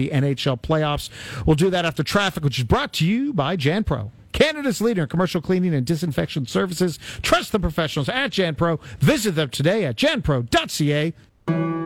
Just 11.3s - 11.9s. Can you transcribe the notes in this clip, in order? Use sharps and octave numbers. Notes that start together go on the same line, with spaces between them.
E3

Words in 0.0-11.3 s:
the NHL playoffs? We'll do that after traffic, which is brought to you by JanPro. Canada's leader in commercial cleaning and disinfection services. Trust the professionals at JanPro. Visit them today at janpro.ca.